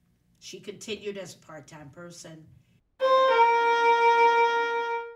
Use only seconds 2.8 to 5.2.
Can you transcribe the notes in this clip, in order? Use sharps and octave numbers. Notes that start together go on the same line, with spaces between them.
C5
A#4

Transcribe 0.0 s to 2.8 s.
She continued as a part time person.